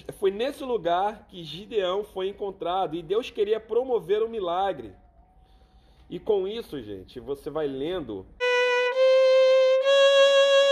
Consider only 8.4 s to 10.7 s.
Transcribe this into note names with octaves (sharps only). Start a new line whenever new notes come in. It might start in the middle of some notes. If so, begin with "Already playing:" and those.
Already playing: B4
C5
C#5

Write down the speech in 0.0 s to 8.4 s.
foi nesse lugar que Gideão foi encontrado e Deus queria promover um milagre. E com isso, gente, você vai lendo,